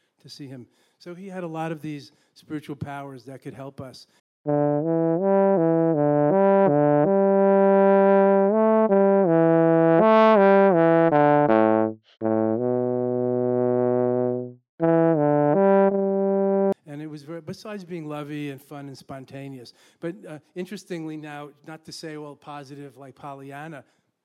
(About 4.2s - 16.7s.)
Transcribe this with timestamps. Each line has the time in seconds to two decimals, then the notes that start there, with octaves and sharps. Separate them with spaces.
4.47 D3
4.83 E3
5.20 G3
5.58 E3
5.94 D3
6.31 G3
6.68 D3
7.05 G3
8.53 A3
8.89 G3
9.27 E3
10.01 A3
10.37 G3
10.74 E3
11.12 D3
11.48 A2
12.22 A2
12.59 B2
14.81 E3
15.17 D3
15.54 G3
15.91 G3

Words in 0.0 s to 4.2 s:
to see him. So he had a lot of these spiritual powers that could help us.